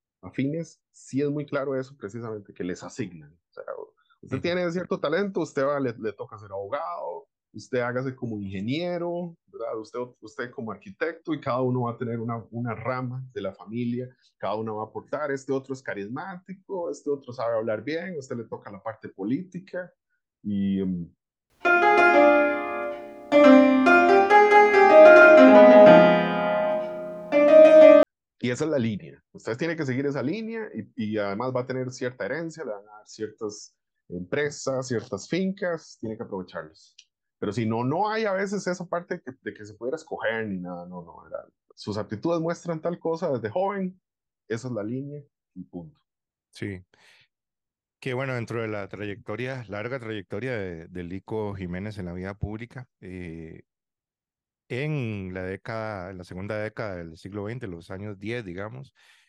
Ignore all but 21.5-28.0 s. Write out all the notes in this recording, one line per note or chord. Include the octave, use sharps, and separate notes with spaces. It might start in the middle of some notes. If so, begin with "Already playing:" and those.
F4
G#4
F4
D4
D4
C4
F4
G4
G#4
G#4
G4
D#4
F4
F4
D#4
C4
G#3
B3
G#3
F3
D4
D#4
D#4
D4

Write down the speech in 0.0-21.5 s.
afines, sí es muy claro eso precisamente, que les asignan. O sea, usted tiene cierto talento, usted va, le, le toca ser abogado, usted hágase como ingeniero, ¿verdad? Usted, usted como arquitecto y cada uno va a tener una, una rama de la familia, cada uno va a aportar, este otro es carismático, este otro sabe hablar bien, usted le toca la parte política y, um,